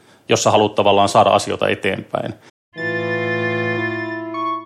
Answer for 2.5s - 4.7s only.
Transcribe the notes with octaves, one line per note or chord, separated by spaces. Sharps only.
A2 E3 F4 A6
E4
C#6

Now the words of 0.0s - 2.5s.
jossa haluat tavallaan saada asioita eteenpäin.